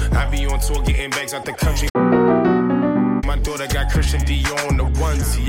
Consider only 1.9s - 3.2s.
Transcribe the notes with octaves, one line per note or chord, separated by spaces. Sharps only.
B2 F#3 G4 B4
F#4 A#4
E4 G4
B2 F#3 D4 F#4
C#4
D4
B2 G3